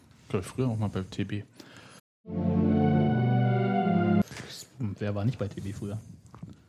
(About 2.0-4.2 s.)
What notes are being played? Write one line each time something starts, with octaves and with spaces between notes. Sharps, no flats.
F#2 D3 F3 A3
F#5
B2 G3
F5
G#2 F3 G#3